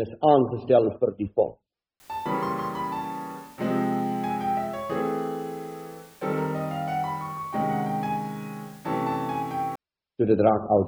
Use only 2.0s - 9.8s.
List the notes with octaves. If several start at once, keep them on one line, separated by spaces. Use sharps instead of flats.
A5
C#3 E3 G3 A#3 C#4 B5
C6
C6
B5
A5
C3 F3 G#3 C4
G#5
G5
E5
C#5
E3 A3 C4 G#4
D#3 G3 C4 A4
A#4
D#5
F5
F#5
B5
C#6
C#6
C3 D#3 G#3 C#4 G5
F#5
G5
G#5
C3 E3 A3 C#4 A5
A5
G#5
G5